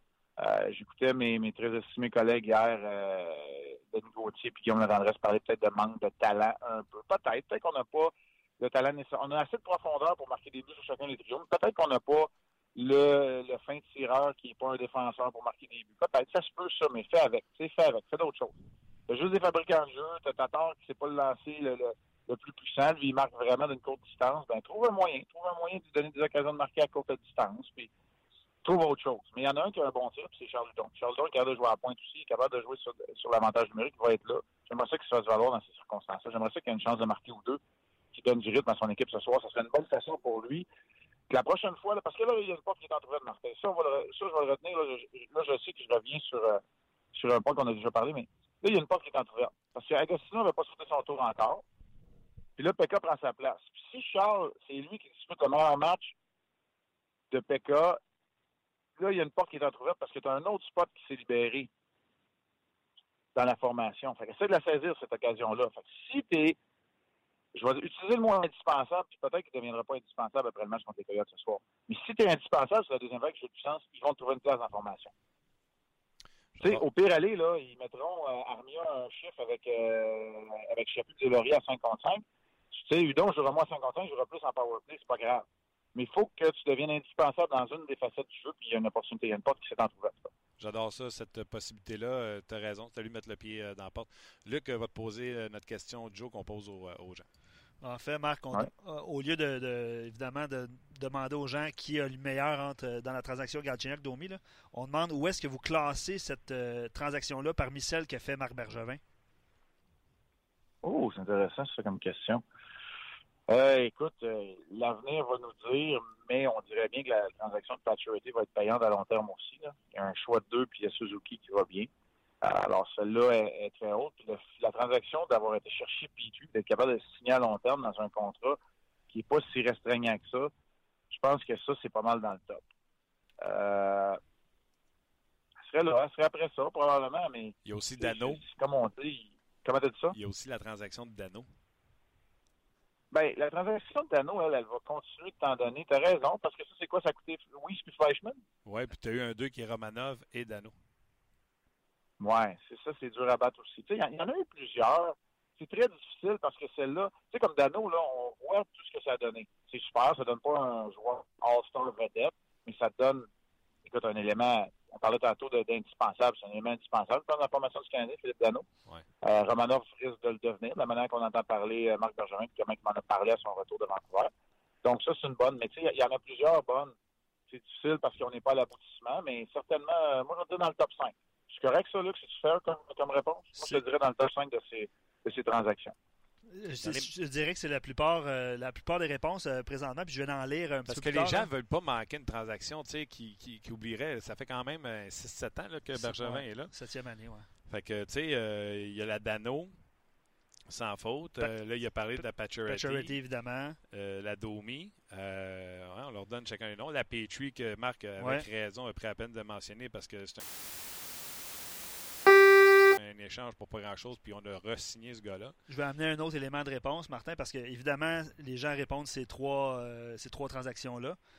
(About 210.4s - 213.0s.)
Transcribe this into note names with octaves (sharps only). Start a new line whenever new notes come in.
G4